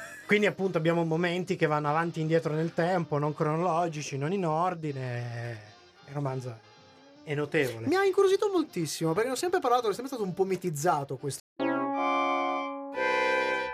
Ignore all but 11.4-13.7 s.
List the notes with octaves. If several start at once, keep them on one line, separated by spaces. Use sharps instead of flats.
C3 C#4 E4
F4 D#5 F#5 C6 D6
C2 B4 C5 G5 A5